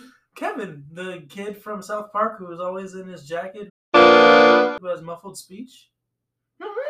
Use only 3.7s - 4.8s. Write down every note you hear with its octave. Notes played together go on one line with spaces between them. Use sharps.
F3 A#3 B3 D4 F4 B4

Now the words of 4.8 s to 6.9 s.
who has muffled speech.